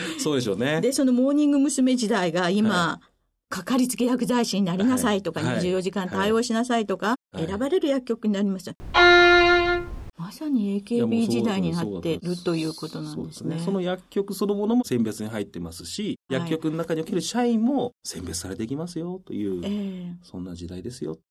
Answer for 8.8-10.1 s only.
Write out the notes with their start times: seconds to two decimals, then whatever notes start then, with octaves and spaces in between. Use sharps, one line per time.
8.94 F4